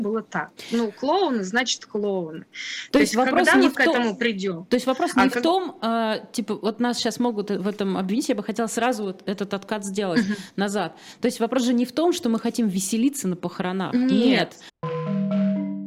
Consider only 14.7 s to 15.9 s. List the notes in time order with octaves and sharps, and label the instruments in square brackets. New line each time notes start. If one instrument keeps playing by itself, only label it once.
[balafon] D#3
G3
G3
D4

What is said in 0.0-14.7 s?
было так. Ну, клоуны, значит, клоуны. То, то есть, вопрос когда не мы к том, этому придем? То есть вопрос а не как... в том, э, типа, вот нас сейчас могут в этом обвинить, я бы хотела сразу вот этот откат сделать назад. То есть вопрос же не в том, что мы хотим веселиться на похоронах. Нет. Нет.